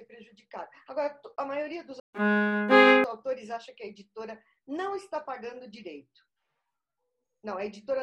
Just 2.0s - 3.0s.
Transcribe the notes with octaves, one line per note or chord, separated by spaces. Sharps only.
G#3
C4 G#4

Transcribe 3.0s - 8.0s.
autores acha que a editora não está pagando direito. Não, a editora